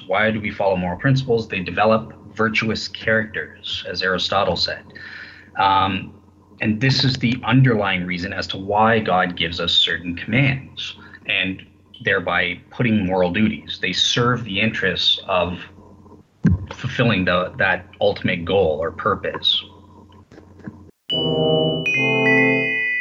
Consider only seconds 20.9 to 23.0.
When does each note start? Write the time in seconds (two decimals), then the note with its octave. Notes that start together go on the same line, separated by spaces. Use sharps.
21.10 E2 C3 D#3 F#7
21.86 D#7
21.94 C3 E3 A3 C4 C7
22.26 B6
22.38 C7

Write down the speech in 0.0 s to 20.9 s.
Why do we follow moral principles? They develop virtuous characters, as Aristotle said. Um, and this is the underlying reason as to why God gives us certain commands and thereby putting moral duties. They serve the interests of fulfilling the, that ultimate goal or purpose.